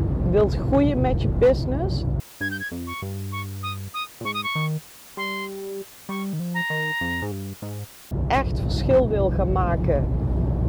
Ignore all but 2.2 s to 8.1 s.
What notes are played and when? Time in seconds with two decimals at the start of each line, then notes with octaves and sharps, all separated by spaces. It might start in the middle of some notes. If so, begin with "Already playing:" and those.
2.41 G2 G#6
2.51 G6
2.60 G#6
2.71 F2
2.87 C#6
3.02 G2
3.32 C#6
3.63 D#6
3.94 D#6
4.21 A#2
4.25 G#2 C#6
4.34 D#6
4.44 C#6
4.55 D#3
5.17 G3 C6
6.09 G3 C#6
6.33 D#3
6.39 F3
6.54 A#5
6.70 D#3
7.01 F2
7.22 G#2
7.31 G2
7.62 G#2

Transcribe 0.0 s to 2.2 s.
wilt groeien met je business,